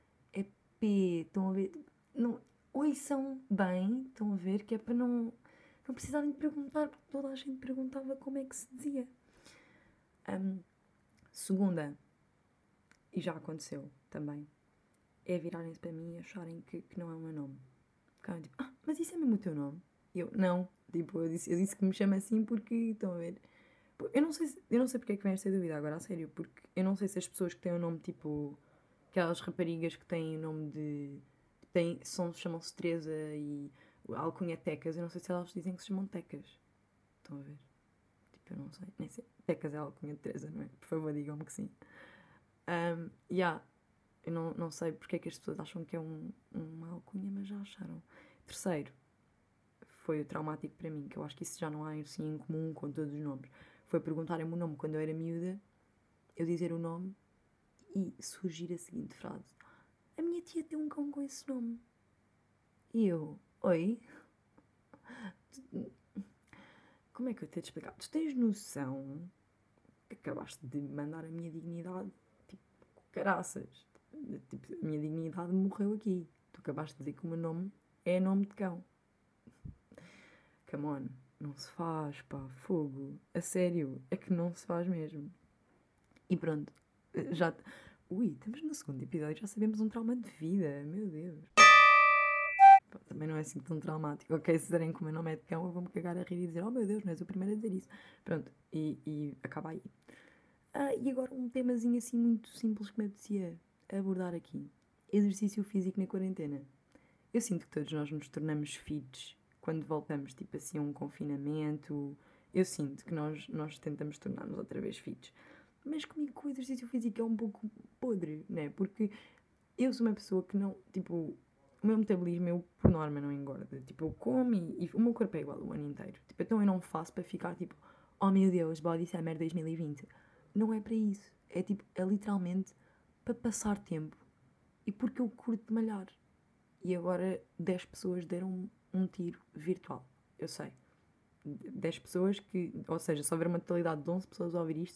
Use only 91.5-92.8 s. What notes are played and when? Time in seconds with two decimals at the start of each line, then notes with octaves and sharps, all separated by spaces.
91.57 D5 D#5 B6 D7 E7
92.60 G5